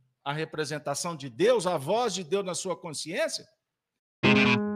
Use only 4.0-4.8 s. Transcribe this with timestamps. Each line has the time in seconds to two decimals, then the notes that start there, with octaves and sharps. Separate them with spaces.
4.24 C3 G#3
4.35 C3
4.45 B2